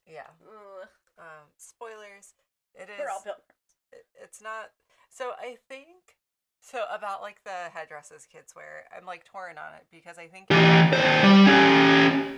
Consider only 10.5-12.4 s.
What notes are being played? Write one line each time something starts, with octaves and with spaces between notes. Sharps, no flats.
E3 G4
D#2 C5
G3
C#4 G4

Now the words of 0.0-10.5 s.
Yeah. Ugh. Um, spoilers. It is. We're all pilgrims. it- it's not so i think so about like the headdresses kids wear i'm like torn on it because i think